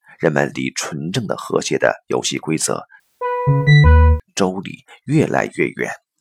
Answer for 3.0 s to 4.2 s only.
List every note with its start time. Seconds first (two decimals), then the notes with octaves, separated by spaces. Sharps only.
3.21 B4
3.47 C#3
3.67 D3 B6
3.84 D#2 B4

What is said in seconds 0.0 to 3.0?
人们离纯正的和谐的游戏规则。